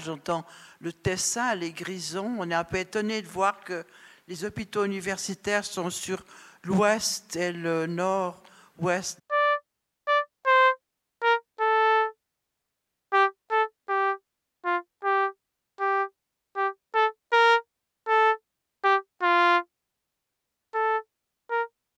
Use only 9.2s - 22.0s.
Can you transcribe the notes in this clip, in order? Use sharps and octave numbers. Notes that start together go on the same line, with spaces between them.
D5
D5
C5
A#4
A4
G4
A4
G4
F4
G4
G4
G4
A4
A#4
A4
G4
F4
A4
A#4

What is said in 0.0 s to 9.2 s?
J'entends le Tessin, les Grisons. On est un peu étonné de voir que les hôpitaux universitaires sont sur l'ouest et le nord-ouest